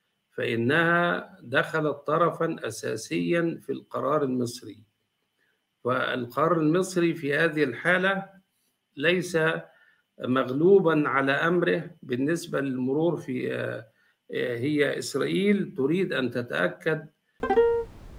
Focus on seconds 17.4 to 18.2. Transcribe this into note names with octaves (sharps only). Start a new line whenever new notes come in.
C5
G4
A#4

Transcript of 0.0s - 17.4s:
فإنها دخلت طرفا أساسيا في القرار المصري. والقرار المصري في هذه الحالة ليس مغلوبا على أمره بالنسبة للمرور في هي إسرائيل. تريد أن تتأكد